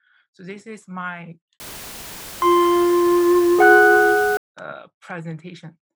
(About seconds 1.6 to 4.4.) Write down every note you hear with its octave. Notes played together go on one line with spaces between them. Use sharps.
F4 C6
G#4 F#5 F#6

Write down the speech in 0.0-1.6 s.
So this is my